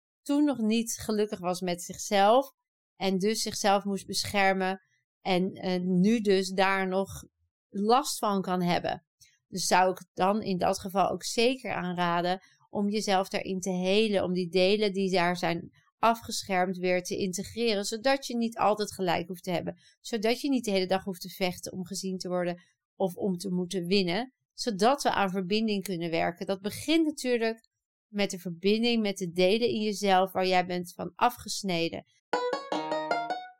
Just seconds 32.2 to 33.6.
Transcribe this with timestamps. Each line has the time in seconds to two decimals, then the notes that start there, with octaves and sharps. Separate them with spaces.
32.33 B4
32.53 C#5
32.72 D#3 A#3 D#4 C#5
32.91 D#5
33.11 F5
33.30 F#5